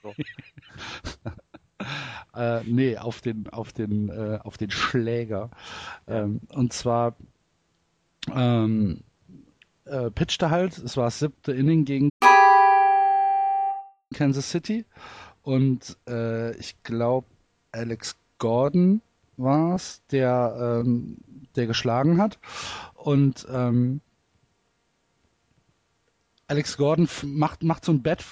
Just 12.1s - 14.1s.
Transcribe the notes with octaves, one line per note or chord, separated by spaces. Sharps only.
G4 G#4 B5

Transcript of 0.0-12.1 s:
so. äh, nee, auf den, auf den, äh, auf den Schläger. Ähm, und zwar ähm, äh, pitchte halt, es war das siebte Inning gegen